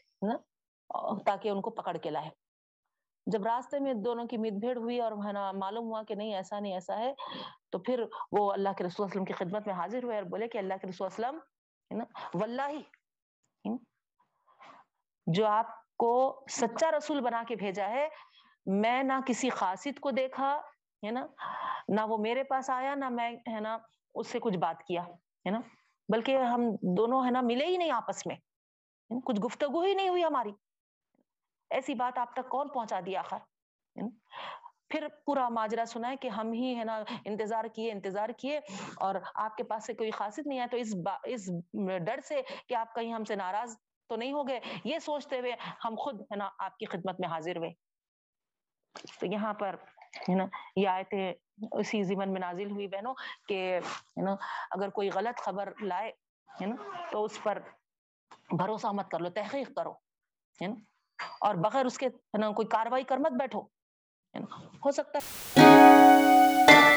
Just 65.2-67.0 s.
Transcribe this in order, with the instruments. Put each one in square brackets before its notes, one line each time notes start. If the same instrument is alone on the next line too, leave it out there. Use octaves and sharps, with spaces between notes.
[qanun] C#4 D#4 G#4 [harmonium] F#5
[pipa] D4 A5 [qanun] E5 D6 [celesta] B6 C7